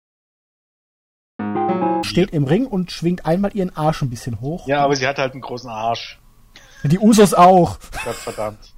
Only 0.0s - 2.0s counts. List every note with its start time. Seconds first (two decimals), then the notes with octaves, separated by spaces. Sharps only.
1.39 G#2
1.55 F4 G#4 G5
1.68 A#2 F#3
1.81 E4 C5 G#5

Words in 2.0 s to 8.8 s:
steht im Ring und schwingt einmal ihren Arsch ein bisschen hoch. Ja, aber sie hat halt einen großen Arsch. Die Usos auch. Gott verdammt.